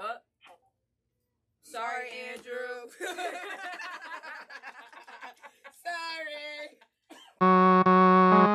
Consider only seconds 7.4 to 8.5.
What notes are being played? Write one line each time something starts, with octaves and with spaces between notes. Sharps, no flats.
F#3
F#3
G#3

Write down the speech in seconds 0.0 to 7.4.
Up. Oh. Sorry, Andrew. Sorry.